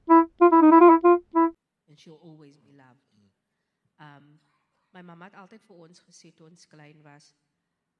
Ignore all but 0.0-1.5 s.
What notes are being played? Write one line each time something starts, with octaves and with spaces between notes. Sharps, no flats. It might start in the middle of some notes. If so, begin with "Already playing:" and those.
E4
F4
E4
D#4
E4
F4
E4
F4
E4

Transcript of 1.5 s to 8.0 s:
and she'll always be loved. Um my mamma het altyd vir ons gesê toe ons klein was